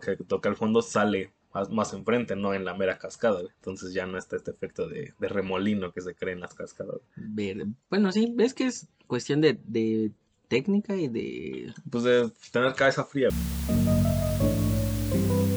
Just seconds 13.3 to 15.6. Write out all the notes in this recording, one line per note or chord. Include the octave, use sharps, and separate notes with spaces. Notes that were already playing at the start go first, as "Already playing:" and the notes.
Already playing: C#2 C#3 F3 A#3
A1 G2 D3 F#3 A#3 D#5
D#5
E5
D#5
A#1 G#2 E3 A3 D4 C#5
G2 E3 G3 C4 C5
B4